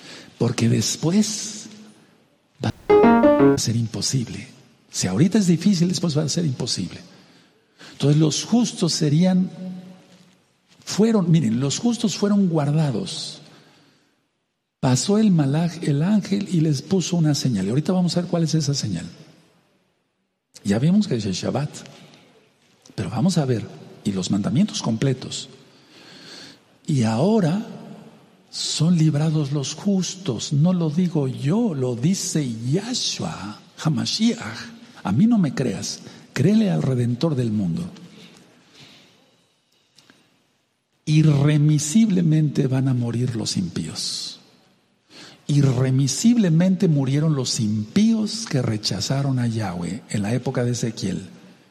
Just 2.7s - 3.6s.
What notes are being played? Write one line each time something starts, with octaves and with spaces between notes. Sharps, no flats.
G#4
A#3
D4
C#3